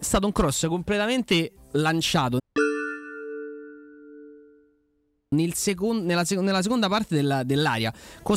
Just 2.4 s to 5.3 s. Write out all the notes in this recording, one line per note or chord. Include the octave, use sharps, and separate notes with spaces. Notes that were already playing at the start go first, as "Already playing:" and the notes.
D4 A4 F6 F#6